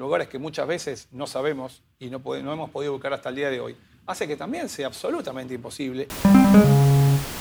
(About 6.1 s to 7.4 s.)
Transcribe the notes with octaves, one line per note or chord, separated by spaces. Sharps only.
G3
C4
G3
G#3
C#3